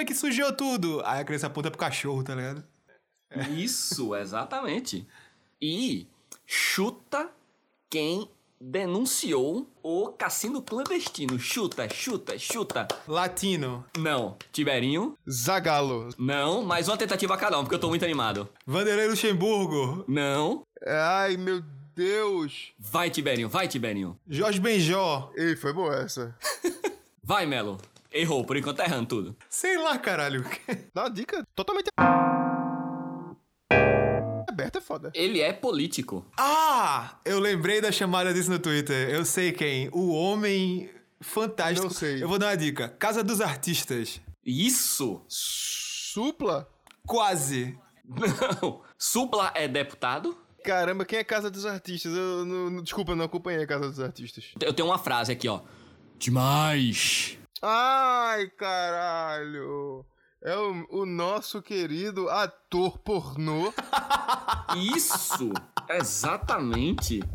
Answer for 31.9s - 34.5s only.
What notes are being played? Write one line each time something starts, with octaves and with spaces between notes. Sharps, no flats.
D#3 F3 B3 C4 F4
C#2 A2 A#3 C#4 G4 G#5